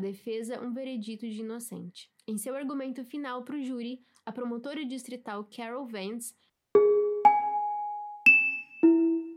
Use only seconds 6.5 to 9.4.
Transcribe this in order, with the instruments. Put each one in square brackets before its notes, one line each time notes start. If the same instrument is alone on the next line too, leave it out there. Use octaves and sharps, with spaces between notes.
[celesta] G#4
G#5
E7
E4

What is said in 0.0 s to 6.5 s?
defesa um veredito de inocente. Em seu argumento final para o júri, a promotora distrital Carol Vance